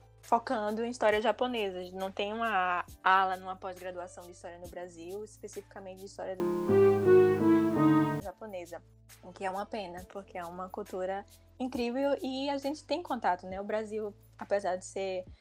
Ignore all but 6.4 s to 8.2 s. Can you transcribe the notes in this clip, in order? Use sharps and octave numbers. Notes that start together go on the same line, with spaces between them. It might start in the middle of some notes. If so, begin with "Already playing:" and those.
Already playing: F3 G#3 D#4
G#2 G4
D#3 F#4
A3 E4
D3 D#4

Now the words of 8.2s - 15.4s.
japonesa, o que é uma pena, porque é uma cultura incrível e a gente tem contato, né? O Brasil, apesar de ser